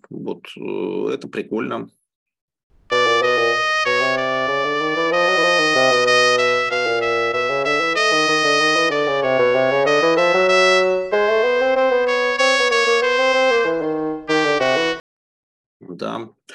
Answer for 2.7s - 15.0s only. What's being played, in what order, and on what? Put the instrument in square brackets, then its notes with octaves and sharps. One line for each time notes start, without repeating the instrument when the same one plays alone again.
[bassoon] B2 [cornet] D5
[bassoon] A#2
[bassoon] B2 [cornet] D#5
[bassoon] A#2
[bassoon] B2 [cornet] C#5
[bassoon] C3
[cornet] D5
[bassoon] C#3
D3
D#3
E3
[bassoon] F3 [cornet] D#5
[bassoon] F#3
E3
F3
D#3
C3
B2
[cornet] D#5
E5
[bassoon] B2 [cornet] F5
[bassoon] A#2
[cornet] E5
[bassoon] B2 [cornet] E5
[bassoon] C#3
[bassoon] D3 [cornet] E5
[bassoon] E3
[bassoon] A3 [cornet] D#5
[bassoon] D#3
D#3
D3
D#3
E3
[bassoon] D3 [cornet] D5
[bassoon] C#3
[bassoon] C3 [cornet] C#5
[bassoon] B2
C3
C#3
[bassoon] D3 [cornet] D#5
[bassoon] E3
[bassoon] F3 [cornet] E5
[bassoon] F#3
[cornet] E5
[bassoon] G#3 [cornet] C5
[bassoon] A3
B3
C4
[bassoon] C4 [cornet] C5
[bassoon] B3
[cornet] C#5
[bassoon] C4 [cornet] C#5
[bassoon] B3
[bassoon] A#3 [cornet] C#5
[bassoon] A#3
[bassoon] B3 [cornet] C5
[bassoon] C4
C4
A#3
E3
D#3
[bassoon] D#3 [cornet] G4
[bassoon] D3
[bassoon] C3 [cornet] F#4
[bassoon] E3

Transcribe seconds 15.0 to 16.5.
Да.